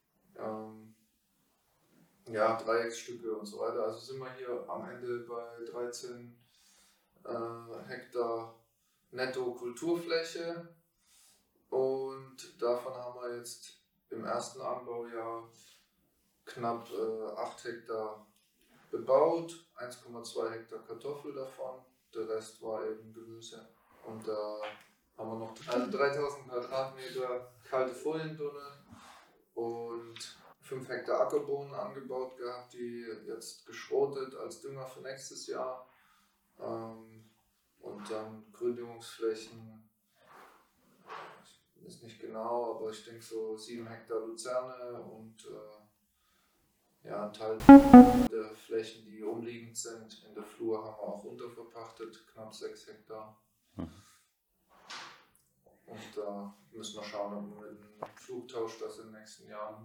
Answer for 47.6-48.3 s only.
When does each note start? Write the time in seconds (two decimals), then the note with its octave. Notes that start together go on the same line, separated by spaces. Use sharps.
47.69 C#4
47.94 B3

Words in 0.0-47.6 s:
Ähm, ja, Dreiecksstücke und so weiter. Also sind wir hier am Ende bei 13 äh, Hektar netto Kulturfläche und davon haben wir jetzt im ersten Anbaujahr knapp äh, 8 Hektar bebaut, 1,2 Hektar Kartoffel davon, der Rest war eben Gemüse. Und da haben wir noch also 3000 Quadratmeter kalte Foliendunne und 5 Hektar Ackerbohnen angebaut gehabt, die jetzt geschrotet als Dünger für nächstes Jahr. Ähm, und dann Gründungsflächen, ist nicht genau, aber ich denke so 7 Hektar Luzerne und äh, ja, ein Teil